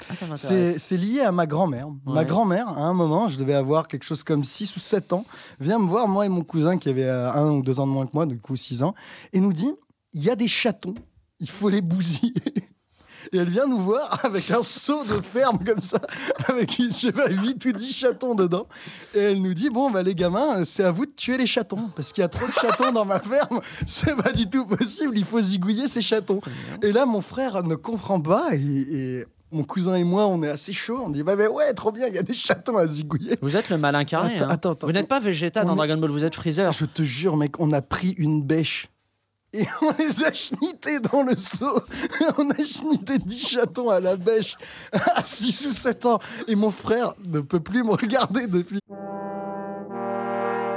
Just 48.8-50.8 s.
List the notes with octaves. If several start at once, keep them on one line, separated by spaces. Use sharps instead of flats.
G#2 E3 G3
A#2 G3
A#3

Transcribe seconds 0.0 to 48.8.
Ah, C'est lié à ma grand-mère. Ma grand-mère, à un moment, je devais avoir quelque chose comme 6 ou 7 ans, vient me voir, moi et mon cousin qui avait euh, un ou deux ans de moins que moi, du coup 6 ans, et nous dit, il y a des chatons, il faut les bousiller. Et elle vient nous voir avec un seau de ferme comme ça, avec, je sais pas, 8 ou 10 chatons dedans. Et elle nous dit, bon, bah, les gamins, c'est à vous de tuer les chatons. Parce qu'il y a trop de chatons dans ma ferme. C'est pas du tout possible. Il faut zigouiller ces chatons. Et là, mon frère ne comprend pas. Et, et mon cousin et moi, on est assez chaud. On dit, bah, bah ouais, trop bien, il y a des chatons à zigouiller. Vous êtes le mal incarné. Attends, hein. attends, attends. Vous n'êtes pas Vegeta dans est- Dragon Ball, vous êtes Freezer. Je te jure, mec, on a pris une bêche. Et on les a schnités dans le seau. On a schnité 10 chatons à la bêche à 6 ou 7 ans. Et mon frère ne peut plus me regarder depuis.